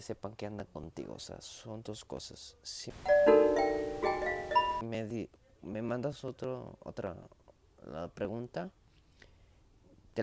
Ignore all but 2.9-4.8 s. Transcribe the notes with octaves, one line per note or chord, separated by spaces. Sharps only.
D5 F#5
D4 D#4 F#4 A4 A#4
E5 G5
F#4 G#4 D#5 G5 G#5
D#5 F5
D#5 B5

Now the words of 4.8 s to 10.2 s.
me, me mandas otro, otra la pregunta, te